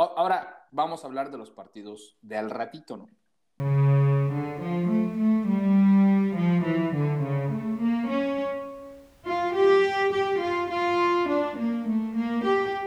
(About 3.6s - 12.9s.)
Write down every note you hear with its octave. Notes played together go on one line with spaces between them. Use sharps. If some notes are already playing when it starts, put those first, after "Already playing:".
Already playing: C#3
D3
F3
A3
A3
G3
F3
E3
D3
C#3
A3
A#3
C#4
F4
G4
G4
F4
F4
D4
A#3
A3
A#3
G4